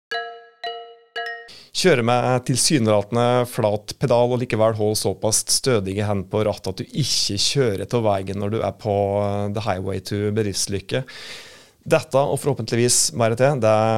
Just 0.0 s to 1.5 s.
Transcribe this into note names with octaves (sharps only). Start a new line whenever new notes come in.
A#4 F5 G#6
A#4 F5
A#4 F5 G#6
A#6